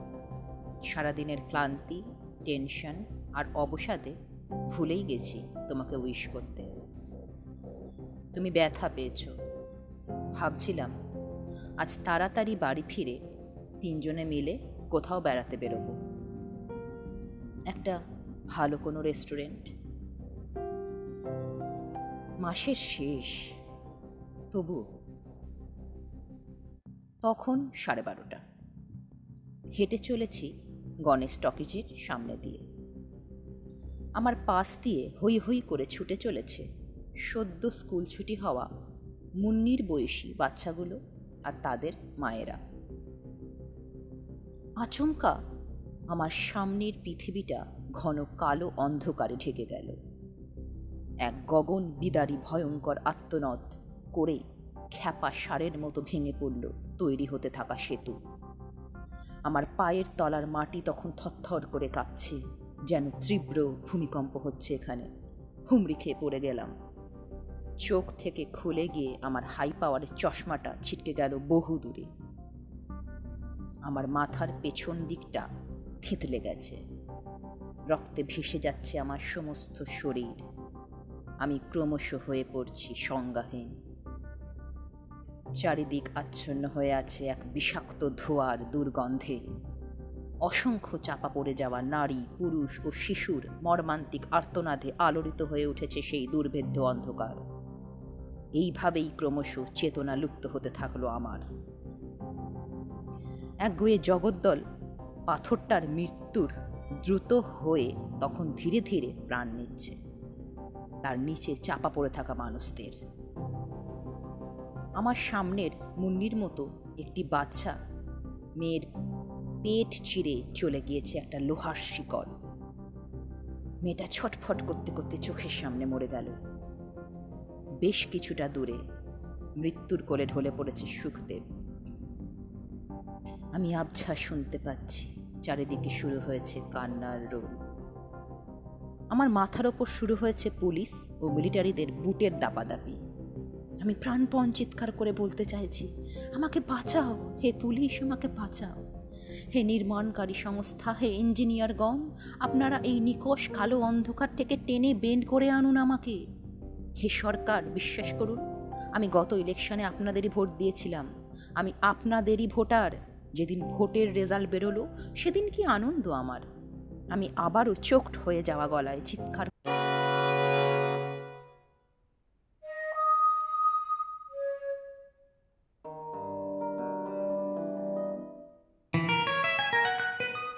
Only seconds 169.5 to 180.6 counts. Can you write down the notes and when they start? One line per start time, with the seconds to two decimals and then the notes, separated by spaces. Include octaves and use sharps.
169.66 C#3 A#3 F#4 B4 D#6
172.63 D#5
172.94 D#6
174.30 C#5
175.84 D#3
176.13 G2
176.61 A#4
176.78 B2
177.05 G3
177.29 D4
177.56 E3
177.76 G3
177.96 D#5
178.94 E3
179.09 A#4
179.27 C#5
179.44 E5
179.59 G#5
179.73 A#4
179.85 F#5
180.00 F#6
180.20 B4
180.35 D#6